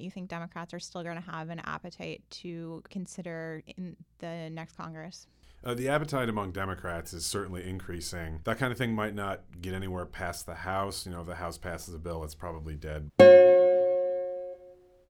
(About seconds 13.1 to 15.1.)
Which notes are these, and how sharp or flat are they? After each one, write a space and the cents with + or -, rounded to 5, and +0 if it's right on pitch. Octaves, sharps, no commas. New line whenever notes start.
F#4 -40 C#5 -40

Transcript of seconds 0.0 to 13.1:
you think Democrats are still going to have an appetite to consider? Consider in the next Congress? Uh, the appetite among Democrats is certainly increasing. That kind of thing might not get anywhere past the House. You know, if the House passes a bill, it's probably dead